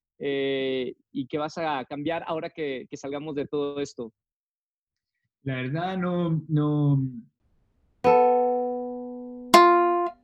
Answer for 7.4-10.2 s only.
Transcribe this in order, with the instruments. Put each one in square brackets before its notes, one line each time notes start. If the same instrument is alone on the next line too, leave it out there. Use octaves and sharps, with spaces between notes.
[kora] B3 A4
[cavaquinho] F4